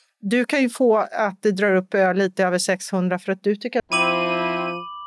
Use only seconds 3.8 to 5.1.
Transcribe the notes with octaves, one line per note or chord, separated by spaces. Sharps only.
F3 C4 E4 B5 D6 D#7 F#7